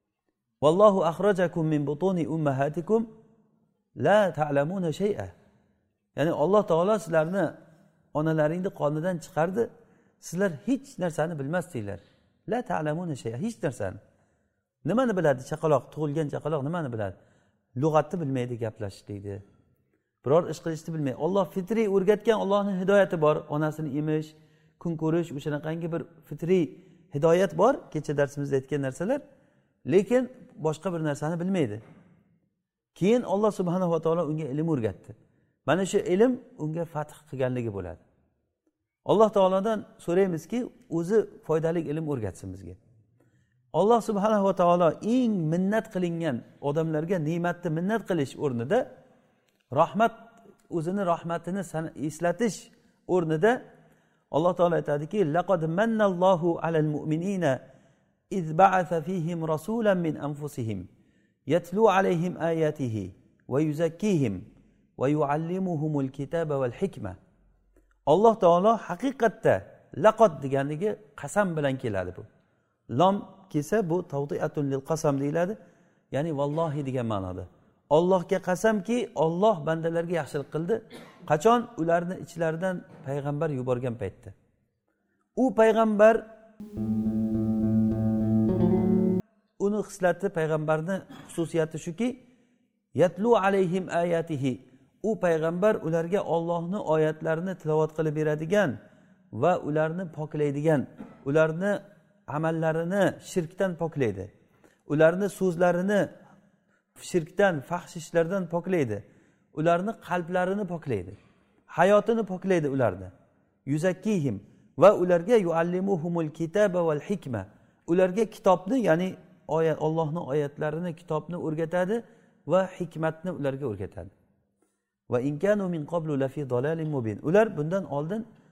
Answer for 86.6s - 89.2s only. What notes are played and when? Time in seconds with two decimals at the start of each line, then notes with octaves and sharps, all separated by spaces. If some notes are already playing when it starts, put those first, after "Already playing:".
Already playing: G#3
86.77 A2
87.06 A2
87.34 A2
87.63 A2
87.91 A2
88.21 A2
88.49 A2 F#3
88.60 F3
88.71 F#3
88.77 A2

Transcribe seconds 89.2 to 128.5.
uni hislati payg'ambarni xususiyati shuki yatlu alayhim ayatihi. U payg'ambar ularga ollohni oyatlarini tilovat qilib beradigan va ularni poklaydigan ularni amallarini shirkdan poklaydi. Ularni so'zlarini shirkdan fahsh ishlardan poklaydi. Ularni qalblarini poklaydi. Hayotini poklaydi ularni. Yuzakkihim va ularga yuallimuhumul kitaba val hikma. Ularga kitobni ya'ni oyat ollohni oyatlarini kitobni o'rgatadi va hikmatni ularga o'rgatadi. Va inkanu min qablu lafi mubin. Ular bundan oldin